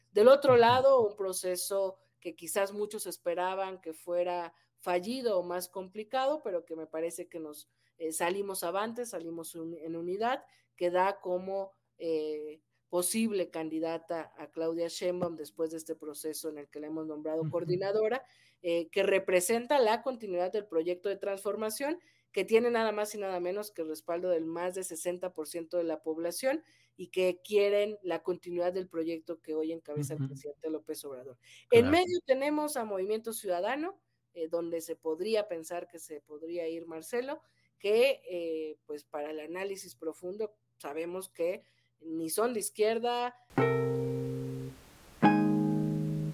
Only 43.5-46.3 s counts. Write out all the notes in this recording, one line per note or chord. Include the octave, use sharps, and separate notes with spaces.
C3 A4 A#4
D#2 G#3 D#4 G#5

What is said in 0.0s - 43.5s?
Del otro lado, un proceso que quizás muchos esperaban que fuera fallido o más complicado, pero que me parece que nos eh, salimos avantes, salimos en unidad, que da como eh, posible candidata a Claudia Sheinbaum después de este proceso en el que la hemos nombrado coordinadora, eh, que representa la continuidad del proyecto de transformación que tiene nada más y nada menos que el respaldo del más de 60% de la población y que quieren la continuidad del proyecto que hoy encabeza el presidente López Obrador. En medio tenemos a Movimiento Ciudadano, eh, donde se podría pensar que se podría ir Marcelo, que eh, pues para el análisis profundo sabemos que ni son de izquierda,